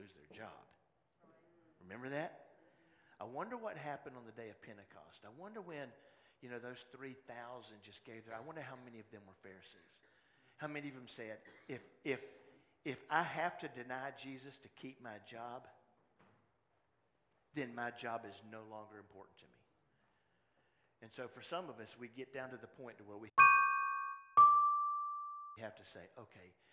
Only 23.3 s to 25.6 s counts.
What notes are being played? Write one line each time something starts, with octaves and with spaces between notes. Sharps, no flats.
C#6 D6 G6 D#7
D6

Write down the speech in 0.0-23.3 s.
lose their job. Remember that? I wonder what happened on the day of Pentecost. I wonder when, you know, those 3,000 just gave their, I wonder how many of them were Pharisees. How many of them said, if, if, if I have to deny Jesus to keep my job, then my job is no longer important to me. And so for some of us, we get down to the point to where we